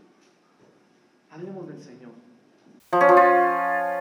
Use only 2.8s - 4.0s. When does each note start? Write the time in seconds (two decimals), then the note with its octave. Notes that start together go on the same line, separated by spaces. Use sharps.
2.93 F3
3.01 C#4
3.09 F3
3.17 F4